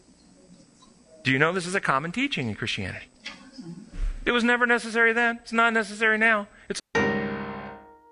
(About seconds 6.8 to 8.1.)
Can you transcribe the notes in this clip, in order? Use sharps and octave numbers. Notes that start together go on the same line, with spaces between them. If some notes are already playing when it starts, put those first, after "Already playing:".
G#1 C#2 G3 A#4